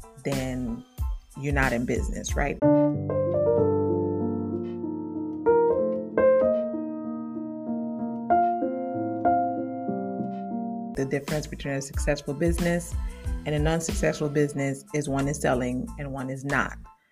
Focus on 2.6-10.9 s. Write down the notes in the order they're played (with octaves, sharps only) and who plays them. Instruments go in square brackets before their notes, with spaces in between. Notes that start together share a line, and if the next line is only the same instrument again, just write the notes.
[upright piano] D3 [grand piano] D4
[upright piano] G2
[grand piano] C5
[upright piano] F3
[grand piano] D5
A#4
[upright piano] G2 [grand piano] A4
[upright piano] F3
A#3
F3
D#4
D#4
[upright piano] F3 [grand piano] A#4
[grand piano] C5
[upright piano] A3
A3
[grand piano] C5
[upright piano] A#3 [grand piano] D#5
[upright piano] D#4
A#3
D#4
A#3
A#3
[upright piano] F4 [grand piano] F5
[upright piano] C4
A2
[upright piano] C4 [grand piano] F5
[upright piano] C4
G3
G3
A#3